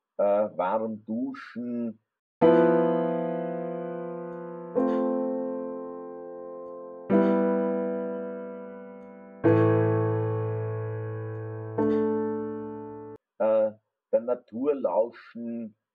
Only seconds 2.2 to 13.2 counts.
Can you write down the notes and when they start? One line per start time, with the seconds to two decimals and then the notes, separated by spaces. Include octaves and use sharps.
2.41 F3 B3 E4 B4
4.75 A3 C4 F4
7.10 G3 B3 E4 B4
9.44 A2 E3 A3
11.78 A3 D4 A4